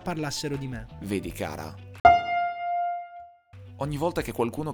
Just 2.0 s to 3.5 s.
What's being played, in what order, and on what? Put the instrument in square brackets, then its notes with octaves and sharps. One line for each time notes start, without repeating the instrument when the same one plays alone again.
[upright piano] F5